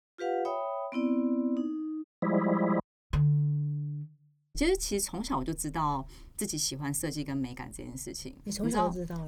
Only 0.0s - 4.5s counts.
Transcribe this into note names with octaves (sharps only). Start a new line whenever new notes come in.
F4 G4 B4 F5 F#5
C#5 E5 G5 B5 D#6
B3 C4 E4 D5
D#4
F3 G3 G#3 E4
D3